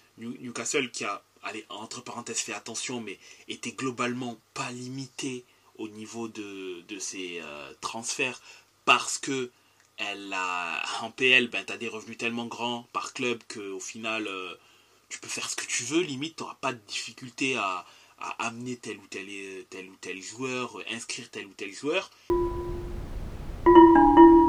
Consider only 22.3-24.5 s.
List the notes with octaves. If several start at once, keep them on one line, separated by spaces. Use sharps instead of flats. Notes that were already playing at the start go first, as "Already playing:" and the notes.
Already playing: F4
F4
E4
D4
E4